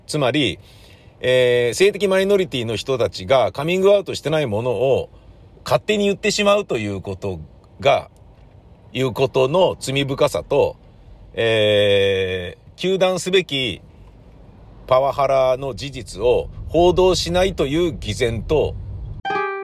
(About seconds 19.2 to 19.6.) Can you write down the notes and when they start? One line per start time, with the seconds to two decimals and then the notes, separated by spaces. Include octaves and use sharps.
19.25 G5
19.30 G#4
19.35 G4